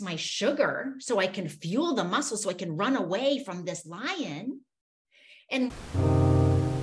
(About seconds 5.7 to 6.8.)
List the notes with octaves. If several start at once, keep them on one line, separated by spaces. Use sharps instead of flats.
F#2 C3 D#3